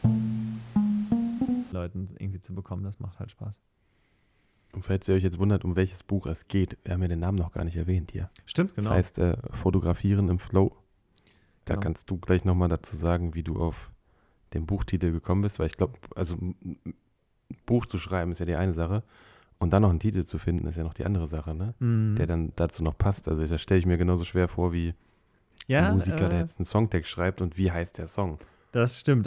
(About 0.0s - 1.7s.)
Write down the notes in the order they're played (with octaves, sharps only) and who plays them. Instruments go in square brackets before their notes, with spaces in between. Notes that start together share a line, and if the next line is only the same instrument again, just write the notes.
[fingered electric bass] A#2 A3
G#3
A#3
C4
B3